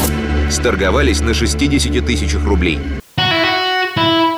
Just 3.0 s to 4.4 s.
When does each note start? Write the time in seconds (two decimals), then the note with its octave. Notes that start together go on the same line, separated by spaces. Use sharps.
3.18 F#4
3.31 E4
3.43 F#4
3.97 E4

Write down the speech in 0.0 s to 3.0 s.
Сторговались на 60 тысячах рублей.